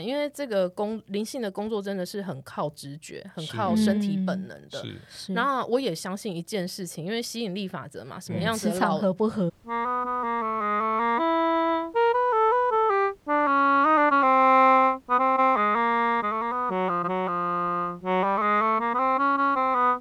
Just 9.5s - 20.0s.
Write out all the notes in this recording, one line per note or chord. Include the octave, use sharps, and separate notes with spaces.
A#3
B3
B3
A#3
A3
G#3
A3
A#3
E4
A#4
B4
A4
B4
A4
G4
D4
C#4
D#4
D4
C#4
C4
B3
C4
C4
G#3
A#3
G#3
A3
A#3
B3
F#3
F3
F3
F#3
F3
F#3
G3
A3
G#3
A3
A#3
B3
C4
C#4
C#4
C4
B3